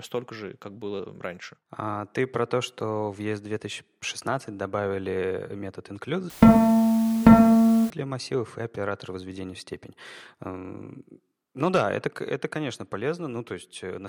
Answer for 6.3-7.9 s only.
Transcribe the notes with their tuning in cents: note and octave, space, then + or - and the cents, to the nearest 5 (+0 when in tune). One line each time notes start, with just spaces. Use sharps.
A3 +35
A3 +45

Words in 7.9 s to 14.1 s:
для массивов и оператор возведения в степень. Ну да, это, это, конечно, полезно. Ну, то есть, э, на